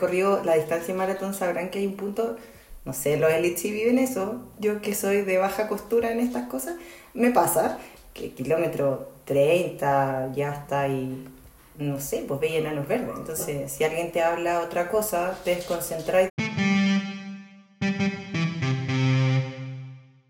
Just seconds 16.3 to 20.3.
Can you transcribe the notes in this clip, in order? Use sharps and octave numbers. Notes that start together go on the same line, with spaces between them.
A3
G3
G3
G3
E3
C3
C3